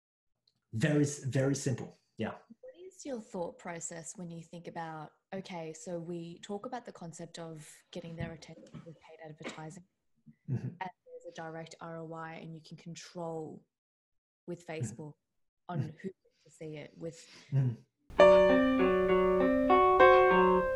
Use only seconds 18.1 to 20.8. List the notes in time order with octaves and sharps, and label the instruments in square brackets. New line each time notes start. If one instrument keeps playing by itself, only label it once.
[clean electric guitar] F#3 [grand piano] D5
[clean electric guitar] C4
F#3
F#3
C4
F#4
[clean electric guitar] F#4 [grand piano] C5
[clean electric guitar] F#3